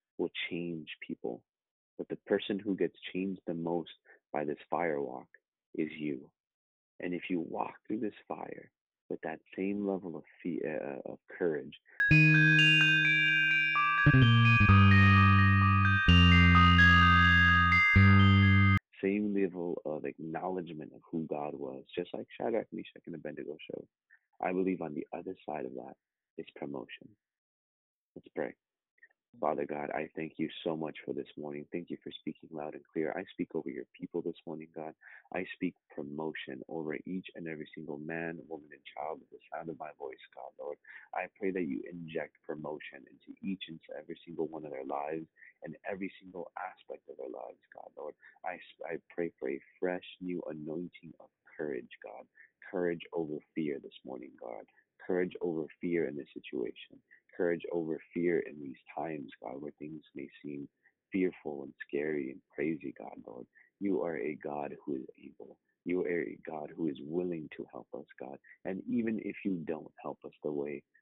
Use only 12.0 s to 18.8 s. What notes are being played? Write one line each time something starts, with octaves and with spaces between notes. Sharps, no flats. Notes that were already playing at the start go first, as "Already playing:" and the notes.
Already playing: G#6
D#3 D#7
G6
F7
G6
D7
F7
D7
D6
G#6
D3
C3
A#2 G7
D#7
G#2
G2 D#6
A#6
D6
A#6
D6
G6
F2 F7
C7
D#6
G#6
G6
F7
G6
C7
G2 G#6
G7
G#6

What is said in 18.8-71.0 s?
same level of acknowledgement of who God was, just like Shadrach, Meshach, and Abednego showed, I believe on the other side of that is promotion. Let's pray. Father God, I thank you so much for this morning. Thank you for speaking loud and clear. I speak over your people this morning, God. I speak promotion over each and every single man, woman, and child with the sound of my voice, God, Lord. I pray that you inject promotion into each and every single one of their lives and every single aspect of their lives, God, Lord. I, I pray for a fresh new anointing of courage, God. Courage over fear this morning, God. Courage over fear in this situation courage over fear in these times, God, where things may seem fearful and scary and crazy, God, Lord. You are a God who is able. You are a God who is willing to help us, God. And even if you don't help us the way